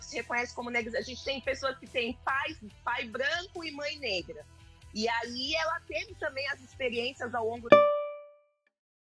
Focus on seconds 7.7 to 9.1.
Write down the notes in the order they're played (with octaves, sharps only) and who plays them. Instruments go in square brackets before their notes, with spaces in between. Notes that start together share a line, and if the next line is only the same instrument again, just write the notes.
[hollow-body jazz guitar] D5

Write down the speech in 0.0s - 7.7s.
que se reconhece como negra, a gente tem pessoas que têm pai, pai branco e mãe negra. E aí ela teve também as experiências ao longo